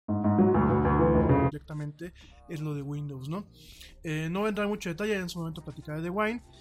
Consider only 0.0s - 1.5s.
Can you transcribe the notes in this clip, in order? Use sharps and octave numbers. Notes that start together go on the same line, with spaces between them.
G#2
G#2
F#3
D2
D2
D2
E3
F1
C#3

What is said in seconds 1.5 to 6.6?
directamente es lo de Windows, ¿no? no en mucho detalle, en su momento platicaré de Wine,